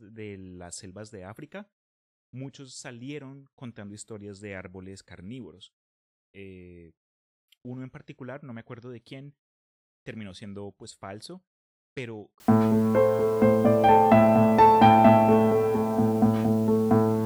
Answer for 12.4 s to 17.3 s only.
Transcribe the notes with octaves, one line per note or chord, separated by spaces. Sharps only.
A2
A3
A3 C5
A3
A2 C5
A2 D5
G5
A3 A5
A2 E5
A2
A3 A5
A2 G5
A2 E5
A3
A3
A3
A2
A2
A2
A3
A2